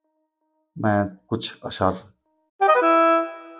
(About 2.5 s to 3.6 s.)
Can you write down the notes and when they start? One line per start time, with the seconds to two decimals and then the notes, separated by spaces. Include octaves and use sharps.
2.61 G4
2.68 D#5
2.75 B4
2.82 E4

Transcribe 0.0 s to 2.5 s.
मैं कुछ अशार